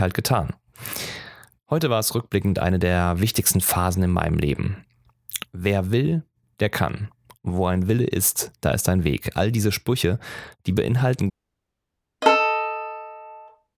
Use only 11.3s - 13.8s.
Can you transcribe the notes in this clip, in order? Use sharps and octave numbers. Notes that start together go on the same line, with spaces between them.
A4 D#5